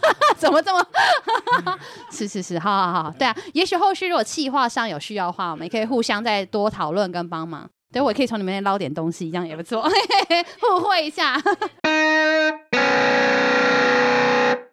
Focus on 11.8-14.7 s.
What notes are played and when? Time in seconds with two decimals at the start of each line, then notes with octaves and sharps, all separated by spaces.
11.85 D#4
12.73 B3 C#4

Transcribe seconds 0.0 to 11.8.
怎么这么？是是是，好好好，对啊，也许后续如果企划上有需要的话，我们也可以互相再多讨论跟帮忙。对，我也可以从里面捞点东西，这样也不错，互惠一下。